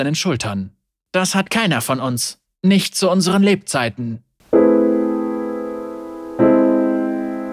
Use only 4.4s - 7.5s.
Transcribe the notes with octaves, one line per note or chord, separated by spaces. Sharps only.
A3 C4 E4 G#4 B4
G#3 C4 E4 A4